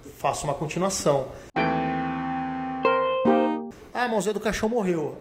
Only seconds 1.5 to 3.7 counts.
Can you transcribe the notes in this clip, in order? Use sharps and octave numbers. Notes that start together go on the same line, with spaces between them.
D#2 E3 A3 C4 G5
A#4 C5
A#3 D#4 G4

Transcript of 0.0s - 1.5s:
faça uma continuação.